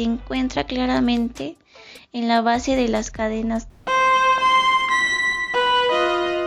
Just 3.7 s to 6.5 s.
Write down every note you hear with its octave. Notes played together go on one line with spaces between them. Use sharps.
C5
C6
B6
B4
F4 D#5